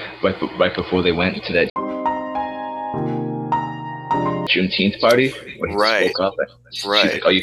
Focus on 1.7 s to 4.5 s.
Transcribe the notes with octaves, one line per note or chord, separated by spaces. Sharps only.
G3 C4 D#4 C6
A#5
G#5
C3 D#3 A#3 F4
A#5
C3 F3 G#3 D4 F4 A#5
C6